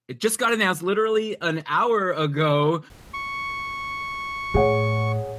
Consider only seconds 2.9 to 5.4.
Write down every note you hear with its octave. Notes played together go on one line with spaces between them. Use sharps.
C#6
A2 G#4 C#5 F#5